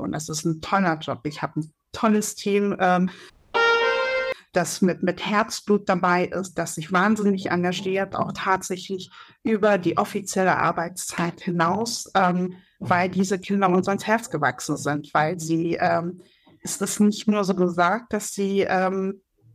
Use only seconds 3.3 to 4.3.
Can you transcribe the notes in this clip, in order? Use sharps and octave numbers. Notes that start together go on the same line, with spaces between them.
A#4
C5